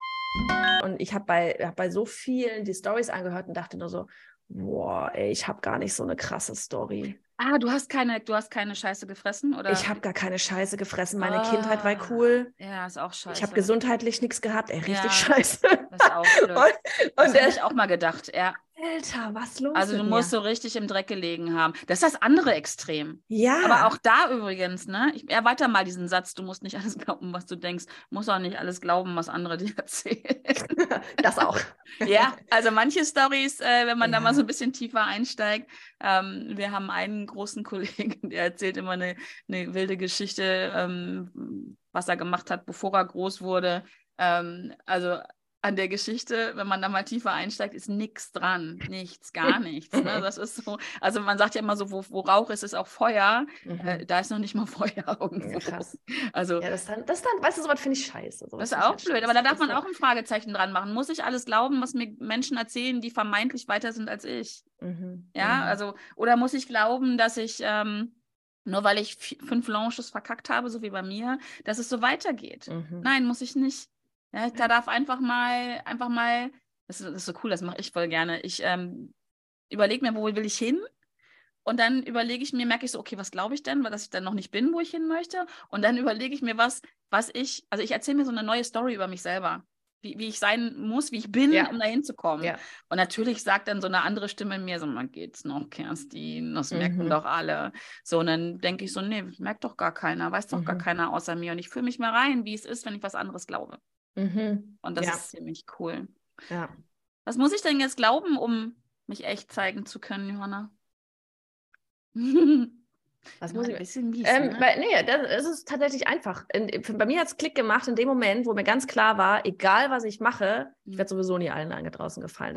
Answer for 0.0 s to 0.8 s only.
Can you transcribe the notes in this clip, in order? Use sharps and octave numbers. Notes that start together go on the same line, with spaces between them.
C6
G#3 B3
F#4
G#6 G7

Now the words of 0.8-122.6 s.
Und ich habe bei, hab bei so vielen die Stories angehört und dachte nur so, boah, ey, ich habe gar nicht so eine krasse Story. Ah, du hast keine, du hast keine Scheiße gefressen, oder? Ich habe gar keine Scheiße gefressen. Meine Ah. Kindheit war cool. Ja, ist auch scheiße. Ich habe gesundheitlich nichts gehabt. Ey, richtig Ja. scheiße. Das ist auch blöd. Und, das und habe der, ich auch mal gedacht, ja. Alter, was los? Also du musst mir? so richtig im Dreck gelegen haben. Das ist das andere Extrem. Ja. Aber auch da übrigens, ne? Ich erweitere mal diesen Satz, du musst nicht alles glauben, was du denkst. Musst auch nicht alles glauben, was andere dir erzählen. das auch. ja, also manche Stories, äh, wenn man da Ja. mal so ein bisschen tiefer einsteigt. Ähm, wir haben einen großen Kollegen, der erzählt immer eine, eine wilde Geschichte, ähm, was er gemacht hat, bevor er groß wurde. Ähm, also an der Geschichte, wenn man da mal tiefer einsteigt, ist nichts dran. Nichts, gar nichts. Ne? Das ist so, also man sagt ja immer so, wo, wo Rauch ist, ist auch Feuer. Äh, Mhm. da ist noch nicht mal Feuer irgendwo. Ja, krass. Also Ja, das dann, das dann, weißt du, sowas finde ich scheiße. Das ist auch halt blöd, scheiße. aber da darf man auch ein Fragezeichen dran machen. Muss ich alles glauben, was mir Menschen erzählen, die vermeintlich weiter sind als ich? Mhm. Ja, Mhm. also, oder muss ich glauben, dass ich, ähm, nur weil ich fünf Launches verkackt habe, so wie bei mir, dass es so weitergeht? Mhm. Nein, muss ich nicht. Ja, da darf einfach mal, einfach mal, das ist, das ist so cool, das mache ich voll gerne. Ich ähm, überlege mir, wo will ich hin? Und dann überlege ich mir, merke ich so, okay, was glaube ich denn, weil dass ich dann noch nicht bin, wo ich hin möchte? Und dann überlege ich mir was, was ich, also ich erzähle mir so eine neue Story über mich selber. Wie, wie ich sein muss, wie ich bin, Ja. um da hinzukommen. Ja. Und natürlich sagt dann so eine andere Stimme in mir so, man geht's noch, Kerstin, das Mhm. merken doch alle. So, und dann denke ich so, nee, merkt doch gar keiner, weiß doch gar Mhm. keiner außer mir. Und ich fühle mich mal rein, wie es ist, wenn ich was anderes glaube. Mhm. Und das Ja. ist ziemlich cool. Ja. Was muss ich denn jetzt glauben, um mich echt zeigen zu können, Johanna? Was muss ein ich bisschen mies, Ähm, ne? weil, nee, das, ist tatsächlich einfach. In, bei mir hat es Klick gemacht in dem Moment, wo mir ganz klar war, egal was ich mache, ich Mhm. werde sowieso nie allen lange draußen gefallen.